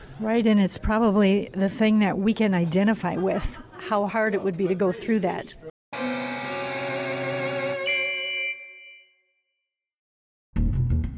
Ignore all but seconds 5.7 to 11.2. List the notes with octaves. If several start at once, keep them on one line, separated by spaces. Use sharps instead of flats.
C3 B3 C#4 C5
F#4 C#5
C7 D7 F#7
D#1 G#2
F2 B2
D#2 E3
C4